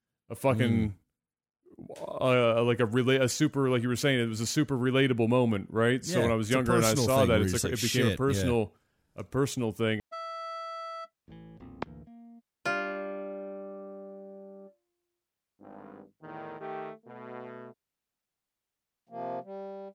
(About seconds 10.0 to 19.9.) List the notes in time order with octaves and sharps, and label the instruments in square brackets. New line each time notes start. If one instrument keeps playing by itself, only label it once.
[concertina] E5
[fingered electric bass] A1 A2 C3 E3
E1 B1 A#2 C4
A1 D2 E3 A#3
A#3
[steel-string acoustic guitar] G3 D4 [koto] F4
[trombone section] G#1 G2
E2 A2 D#3
D#3 A3 G4
B2 A3
[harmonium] C3 F3 A#3
G3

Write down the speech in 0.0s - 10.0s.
a fucking uh, like a relate a super like you were saying it was a super relatable moment, right? so when I was younger and I saw that, it's you're like, it like, became a shit, personal a personal thing.